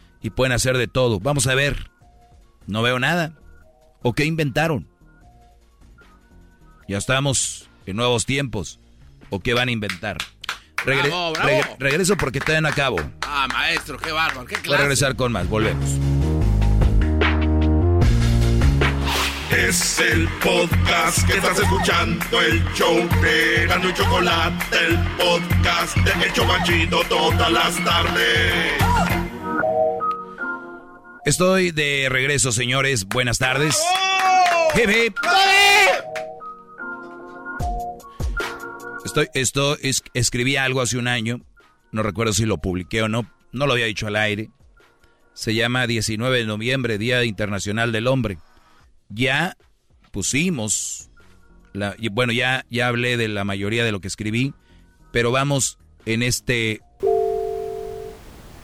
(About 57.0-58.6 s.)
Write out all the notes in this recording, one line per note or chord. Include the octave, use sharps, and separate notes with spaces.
G4 A4 F5